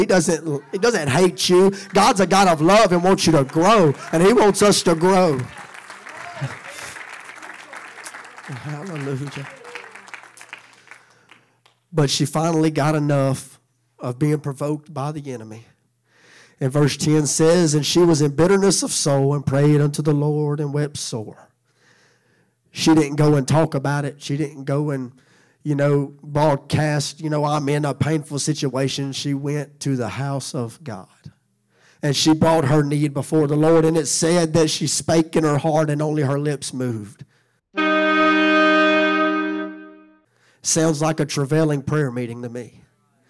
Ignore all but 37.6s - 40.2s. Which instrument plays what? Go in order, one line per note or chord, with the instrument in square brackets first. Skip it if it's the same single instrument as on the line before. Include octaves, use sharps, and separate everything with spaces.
[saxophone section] G3 D#4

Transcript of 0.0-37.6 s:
He doesn't he doesn't hate you. God's a God of love and wants you to grow. And he wants us to grow. Hallelujah. But she finally got enough of being provoked by the enemy. And verse 10 says, And she was in bitterness of soul and prayed unto the Lord and wept sore. She didn't go and talk about it. She didn't go and, you know, broadcast, you know, I'm in a painful situation. She went to the house of God and she brought her need before the Lord. And it said that she spake in her heart and only her lips moved.